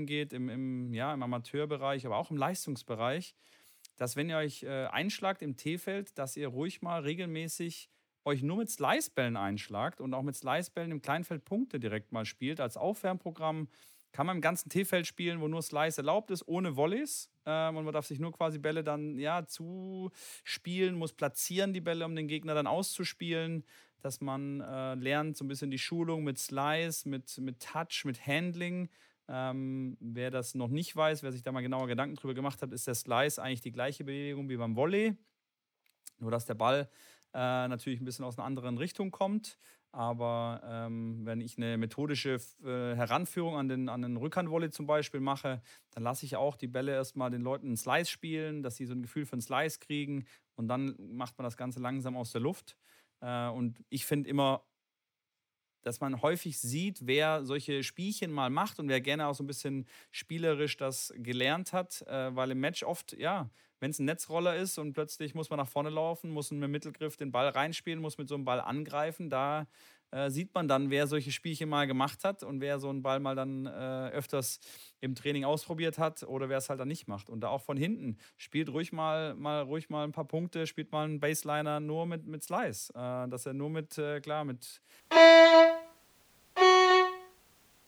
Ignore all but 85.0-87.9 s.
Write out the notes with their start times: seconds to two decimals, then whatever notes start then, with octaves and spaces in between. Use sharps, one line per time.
85.12 E4
86.58 F#4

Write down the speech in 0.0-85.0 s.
geht, im, im, ja, im Amateurbereich, aber auch im Leistungsbereich, dass wenn ihr euch äh, einschlagt im T-Feld, dass ihr ruhig mal regelmäßig euch nur mit Slicebällen einschlagt und auch mit Slicebällen im Kleinfeld Punkte direkt mal spielt. Als Aufwärmprogramm kann man im ganzen T-Feld spielen, wo nur Slice erlaubt ist, ohne Volleys. Ähm, und man darf sich nur quasi Bälle dann ja zuspielen, muss platzieren die Bälle, um den Gegner dann auszuspielen dass man äh, lernt, so ein bisschen die Schulung mit Slice, mit, mit Touch, mit Handling. Ähm, wer das noch nicht weiß, wer sich da mal genauer Gedanken drüber gemacht hat, ist der Slice eigentlich die gleiche Bewegung wie beim Volley. Nur dass der Ball äh, natürlich ein bisschen aus einer anderen Richtung kommt. Aber ähm, wenn ich eine methodische äh, Heranführung an den, an den Rückhandvolley zum Beispiel mache, dann lasse ich auch die Bälle erstmal den Leuten einen Slice spielen, dass sie so ein Gefühl für einen Slice kriegen. Und dann macht man das Ganze langsam aus der Luft. Äh, und ich finde immer, dass man häufig sieht, wer solche Spielchen mal macht und wer gerne auch so ein bisschen spielerisch das gelernt hat, äh, weil im Match oft, ja, wenn es ein Netzroller ist und plötzlich muss man nach vorne laufen, muss mit Mittelgriff den Ball reinspielen, muss mit so einem Ball angreifen, da äh, sieht man dann, wer solche Spielchen mal gemacht hat und wer so einen Ball mal dann äh, öfters im Training ausprobiert hat oder wer es halt dann nicht macht. Und da auch von hinten spielt ruhig mal, mal ruhig mal ein paar Punkte, spielt mal einen Baseliner nur mit, mit Slice. Äh, dass er nur mit, äh, klar, mit